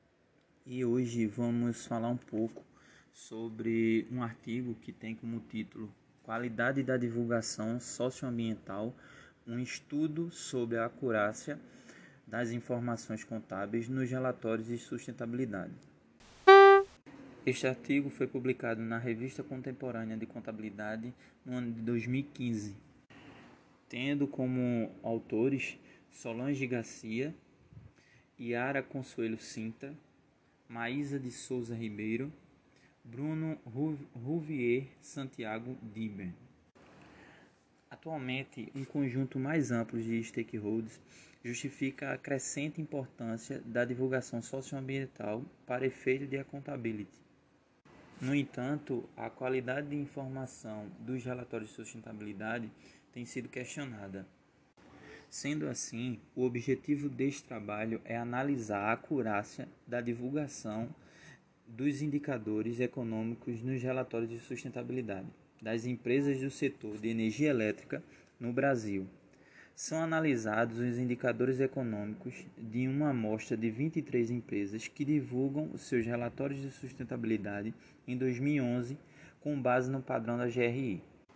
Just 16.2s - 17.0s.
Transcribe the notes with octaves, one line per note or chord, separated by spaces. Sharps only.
G4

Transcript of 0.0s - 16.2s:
e hoje vamos falar um pouco sobre um artigo que tem como título Qualidade da divulgação socioambiental, um estudo sobre a acurácia das informações contábeis nos relatórios de sustentabilidade.